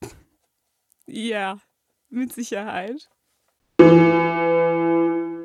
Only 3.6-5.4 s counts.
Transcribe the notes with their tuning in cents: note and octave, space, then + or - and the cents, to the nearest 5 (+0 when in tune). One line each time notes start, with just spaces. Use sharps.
E3 +25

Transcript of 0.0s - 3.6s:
Ja, mit Sicherheit.